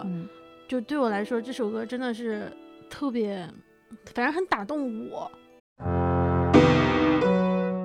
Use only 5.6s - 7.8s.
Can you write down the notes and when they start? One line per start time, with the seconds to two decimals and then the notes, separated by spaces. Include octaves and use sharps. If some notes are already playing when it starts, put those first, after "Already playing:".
5.82 F2 C3
6.54 C2 D#3 B3
7.21 F#3 B4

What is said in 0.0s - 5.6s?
嗯，就对我来说，这首歌真的是特别，反正很打动我，